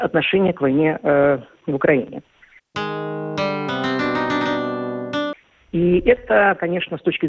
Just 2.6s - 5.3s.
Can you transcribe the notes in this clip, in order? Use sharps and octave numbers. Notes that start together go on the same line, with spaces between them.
D#3 G#3
D3 G3
C3 B3
C4
B2 D4
D#4
D4
D4 D#4
D4